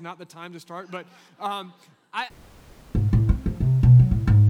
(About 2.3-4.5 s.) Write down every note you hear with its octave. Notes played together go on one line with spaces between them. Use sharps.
G#2
A2
C4
F3
C3
B2
F#3
A2
G#2